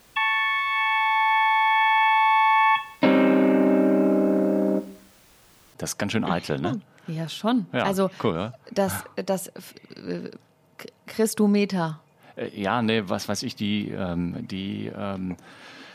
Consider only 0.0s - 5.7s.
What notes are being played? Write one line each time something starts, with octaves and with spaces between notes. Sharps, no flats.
A5 C#6
G3 C4 C#4 D#4